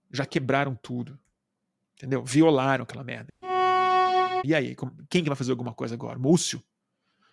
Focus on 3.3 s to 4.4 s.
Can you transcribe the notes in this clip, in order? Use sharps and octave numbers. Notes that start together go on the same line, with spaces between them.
F#4